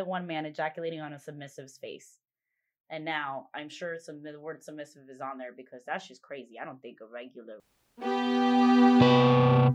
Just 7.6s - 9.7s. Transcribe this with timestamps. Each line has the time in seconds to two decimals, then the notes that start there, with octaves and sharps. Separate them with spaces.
8.03 B3 G4
9.01 C3 B4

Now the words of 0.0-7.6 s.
than one man ejaculating on a submissive's face. And now I'm sure some the word submissive is on there because that's just crazy. I don't think a regular